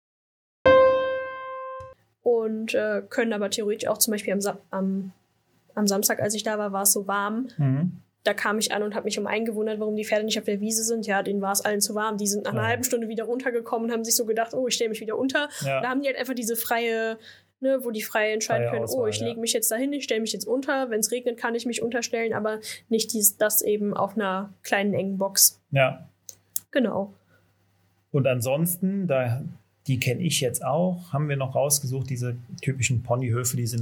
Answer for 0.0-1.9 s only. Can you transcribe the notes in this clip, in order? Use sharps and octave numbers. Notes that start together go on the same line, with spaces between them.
C5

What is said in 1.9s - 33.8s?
und äh, können aber theoretisch auch zum Beispiel am, Sa am, am Samstag, als ich da war, war es so warm. Mhm da kam ich an und habe mich um einen gewundert, warum die Pferde nicht auf der Wiese sind. Ja, denen war es allen zu warm. Die sind nach einer halben Stunde wieder runtergekommen und haben sich so gedacht, oh, ich stelle mich wieder unter. Ja. Da haben die halt einfach diese freie, ne, wo die frei entscheiden freie können, Auswahl, oh, ich ja. lege mich jetzt dahin, ich stelle mich jetzt unter. Wenn es regnet, kann ich mich unterstellen, aber nicht dies, das eben auf einer kleinen engen Box. Ja. Genau. Und ansonsten, da die kenne ich jetzt auch, haben wir noch rausgesucht, diese typischen Ponyhöfe, die es in